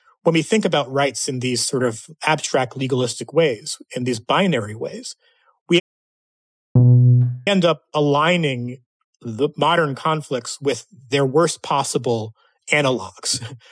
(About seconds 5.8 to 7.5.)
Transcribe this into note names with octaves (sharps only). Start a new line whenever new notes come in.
B2